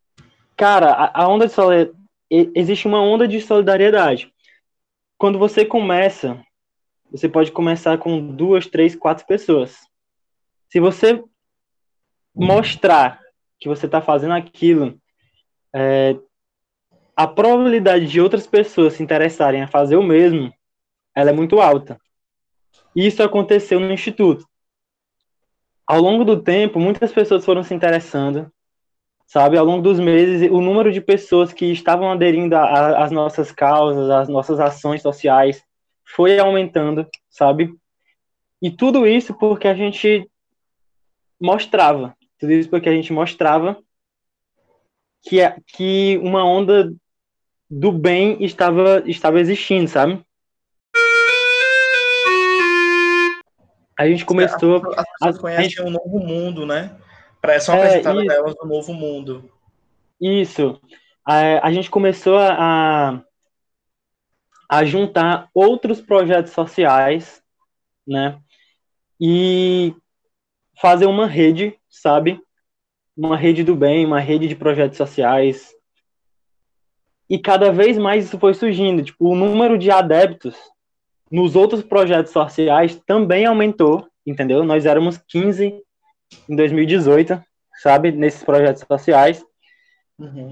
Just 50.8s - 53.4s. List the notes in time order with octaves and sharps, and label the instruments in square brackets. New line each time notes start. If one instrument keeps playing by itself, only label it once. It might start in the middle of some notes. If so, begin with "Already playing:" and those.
[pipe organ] A#4
B4
C5
B4
F#4
F4